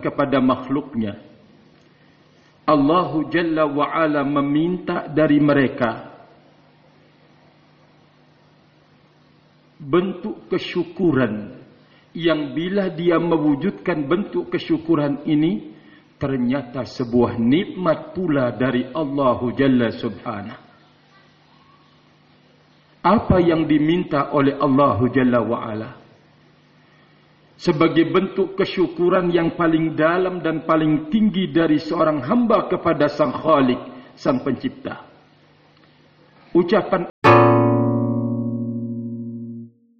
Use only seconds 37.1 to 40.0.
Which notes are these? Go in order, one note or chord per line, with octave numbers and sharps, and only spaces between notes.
A#2 B3 C#4 A4